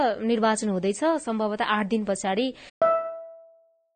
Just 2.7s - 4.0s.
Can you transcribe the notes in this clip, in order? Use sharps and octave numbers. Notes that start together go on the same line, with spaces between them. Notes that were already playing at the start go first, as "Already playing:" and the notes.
E5